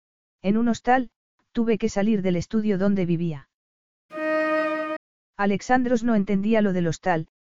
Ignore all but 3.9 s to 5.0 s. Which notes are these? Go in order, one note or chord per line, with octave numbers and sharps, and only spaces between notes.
D#4 D#5